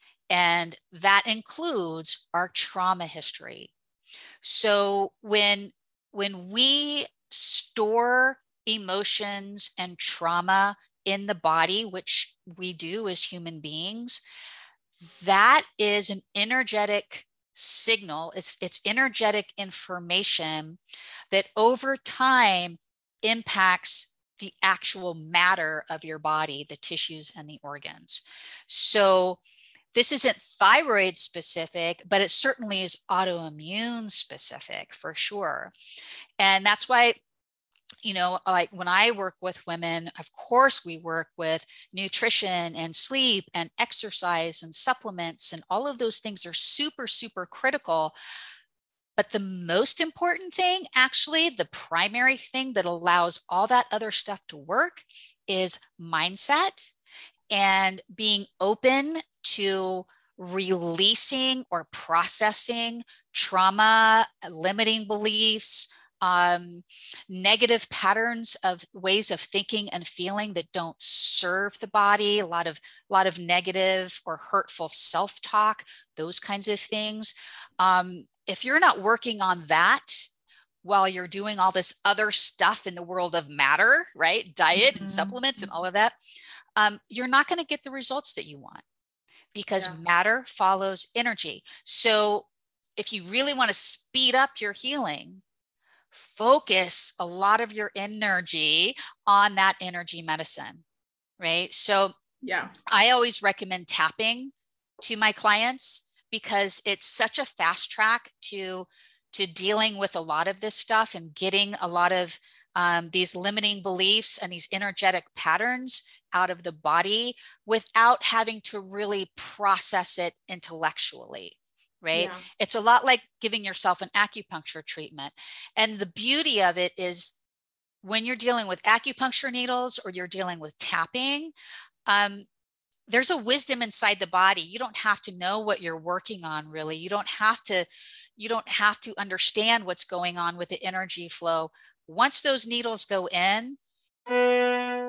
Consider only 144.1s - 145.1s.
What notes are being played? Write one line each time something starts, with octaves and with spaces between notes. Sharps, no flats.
B3 B4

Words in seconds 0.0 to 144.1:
And that includes our trauma history. So when when we store emotions and trauma in the body, which we do as human beings, that is an energetic signal. It's, it's energetic information that over time impacts the actual matter of your body, the tissues and the organs. So, this isn't thyroid specific, but it certainly is autoimmune specific for sure. And that's why you know, like when I work with women, of course, we work with nutrition and sleep and exercise and supplements, and all of those things are super, super critical. But the most important thing, actually, the primary thing that allows all that other stuff to work is mindset and being open to releasing or processing trauma, limiting beliefs, um, negative patterns of ways of thinking and feeling that don't serve the body a lot of a lot of negative or hurtful self-talk those kinds of things um, if you're not working on that while you're doing all this other stuff in the world of matter right diet mm-hmm. and supplements and all of that um, you're not going to get the results that you want because yeah. matter follows energy so if you really want to speed up your healing focus a lot of your energy on that energy medicine, right? So, yeah, I always recommend tapping to my clients because it's such a fast track to to dealing with a lot of this stuff and getting a lot of um, these limiting beliefs and these energetic patterns out of the body without having to really process it intellectually right? Yeah. It's a lot like giving yourself an acupuncture treatment. And the beauty of it is when you're dealing with acupuncture needles or you're dealing with tapping, um, there's a wisdom inside the body. You don't have to know what you're working on really. You don't have to you don't have to understand what's going on with the energy flow. Once those needles go in,